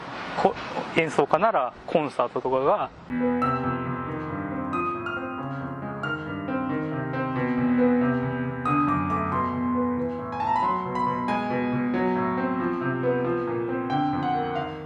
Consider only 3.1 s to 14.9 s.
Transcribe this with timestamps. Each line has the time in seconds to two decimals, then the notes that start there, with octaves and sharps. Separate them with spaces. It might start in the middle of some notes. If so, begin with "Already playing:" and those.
Already playing: E2 B2
3.20 B3
3.42 C3 E6
3.63 F2
3.86 F2
4.07 D#3
4.29 G2
4.52 C4
4.72 F3 D#6
4.95 A2
5.06 F6
5.17 C4
5.38 C#3
5.61 F2
5.82 G#3
6.03 D#3 F6
6.26 G2
6.48 C4
6.69 D#3
6.91 C3
7.13 C4
7.36 B2
7.57 E2
7.78 B3
8.01 C3
8.23 E2
8.45 E2
8.65 D3 D#6
8.87 F#2 D6
9.10 A3 D6
9.32 B2 C6
9.53 E2
9.75 B3
9.97 E3
10.18 A2
10.32 G#5
10.40 A2 A5
10.47 A#5
10.56 B5
10.62 F#3 C6
10.85 B2
10.95 B5
11.06 B2
11.28 G#3 G#5
11.50 B2
11.73 B2
11.94 F#3
12.15 A2
12.37 C4
12.60 F3
12.81 C3
13.03 B3
13.24 F3
13.47 A#2
13.68 C4
13.90 D3 G5
14.13 F2
14.23 F#5
14.34 A#3
14.55 D#3 F5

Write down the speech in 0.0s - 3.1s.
演奏家ならコンサートとかが